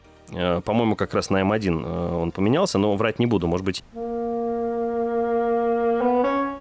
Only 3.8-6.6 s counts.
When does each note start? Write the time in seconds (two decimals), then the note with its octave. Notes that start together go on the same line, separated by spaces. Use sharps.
3.95 A#3
6.01 B3
6.24 C#4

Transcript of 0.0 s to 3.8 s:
Э, по-моему, как раз на M1 э, он поменялся, но врать не буду, может быть